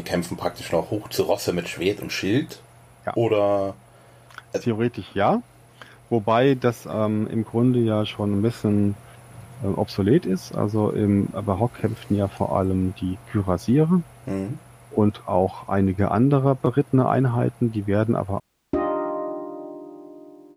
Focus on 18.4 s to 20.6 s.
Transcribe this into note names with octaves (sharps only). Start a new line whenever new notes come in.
D4 D#4 F4 G4 D#5